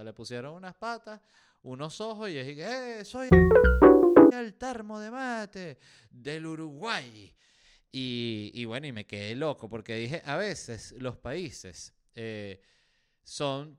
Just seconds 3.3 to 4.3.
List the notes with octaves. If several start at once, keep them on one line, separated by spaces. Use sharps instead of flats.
G#1 E2 F3 F#4 C#6 A#6
A4 B4
B1 F6 F#6
D4 E4 F#4 G4 B4 C#5
F4
C#4 D4 E4 G4 G#4 B4